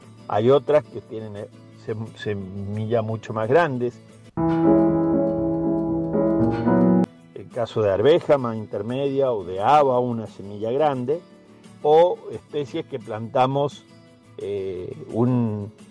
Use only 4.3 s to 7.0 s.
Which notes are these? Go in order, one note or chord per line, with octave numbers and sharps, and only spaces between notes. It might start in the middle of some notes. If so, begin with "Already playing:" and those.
E3
G#3 C#4 E4
E3
G#3 C#4 E4
E3
G#3 C#4 E4
E3
G#3 C#4 E4
A#2
F#3 B3 E4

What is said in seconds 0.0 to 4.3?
Hay otras que tienen eh, semillas mucho más grandes,